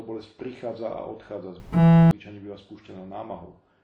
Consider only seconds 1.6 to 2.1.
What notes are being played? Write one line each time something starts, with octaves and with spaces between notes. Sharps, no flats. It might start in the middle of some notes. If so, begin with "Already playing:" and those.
E3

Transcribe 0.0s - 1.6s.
bolesť prichádza a odchádza,